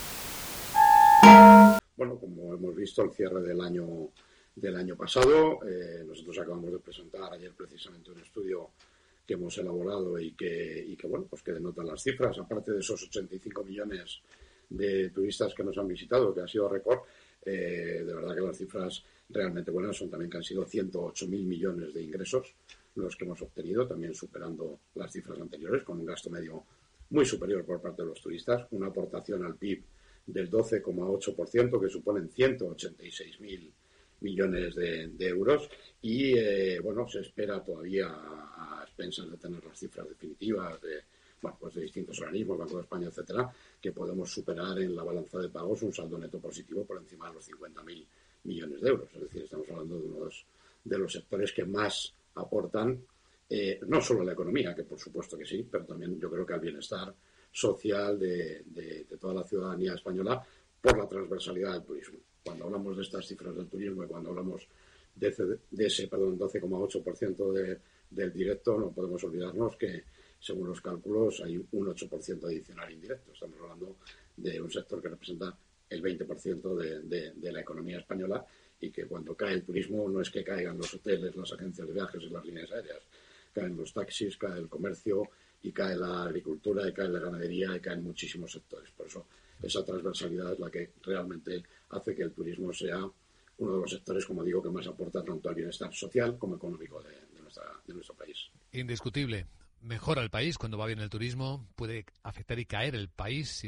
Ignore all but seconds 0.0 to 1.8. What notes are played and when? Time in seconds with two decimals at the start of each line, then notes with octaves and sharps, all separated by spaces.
0.75 G#5 A5
1.23 G#3 A#4 E5